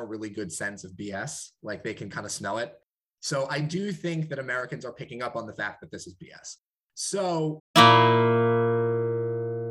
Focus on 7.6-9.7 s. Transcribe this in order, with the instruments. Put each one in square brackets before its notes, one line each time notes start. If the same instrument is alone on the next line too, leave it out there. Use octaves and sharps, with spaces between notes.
[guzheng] A#2 A#3 E4